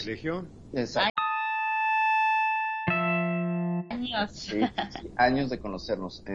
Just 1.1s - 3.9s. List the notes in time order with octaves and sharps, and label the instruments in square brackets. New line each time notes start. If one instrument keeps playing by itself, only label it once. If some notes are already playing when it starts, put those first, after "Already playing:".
[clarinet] A5 [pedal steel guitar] D#6
[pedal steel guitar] F3 E5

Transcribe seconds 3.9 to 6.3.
Años. Sí, sí, años de conocernos.